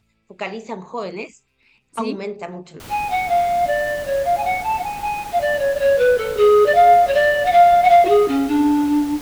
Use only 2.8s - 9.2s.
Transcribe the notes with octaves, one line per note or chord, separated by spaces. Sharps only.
G#5
F#5
F5
D5
C#5
F5
G#5
F#5
A5
F#5
G#5
G#5
F5
D5
C#5
D5
C#5
B4
A4
G#4
D5
F5
C#5
D5
F#5
F5
F#5
F5
F#4
G#4
C#4
D4